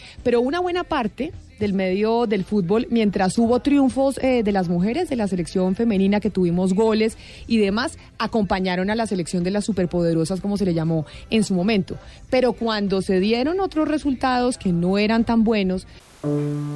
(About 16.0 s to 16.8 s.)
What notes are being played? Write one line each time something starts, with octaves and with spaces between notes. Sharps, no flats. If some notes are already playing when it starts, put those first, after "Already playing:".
D3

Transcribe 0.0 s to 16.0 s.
Pero una buena parte del medio del fútbol, mientras hubo triunfos eh, de las mujeres, de la selección femenina, que tuvimos goles y demás, acompañaron a la selección de las superpoderosas, como se le llamó en su momento. Pero cuando se dieron otros resultados que no eran tan buenos